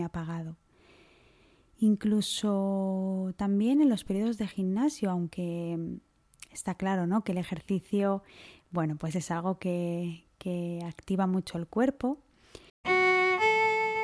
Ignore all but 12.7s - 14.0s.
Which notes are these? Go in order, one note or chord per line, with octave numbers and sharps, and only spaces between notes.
F#4
A4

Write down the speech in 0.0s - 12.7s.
apagado. Incluso también en los periodos de gimnasio, aunque está claro, ¿no? Que el ejercicio, bueno, pues es algo que, que activa mucho el cuerpo.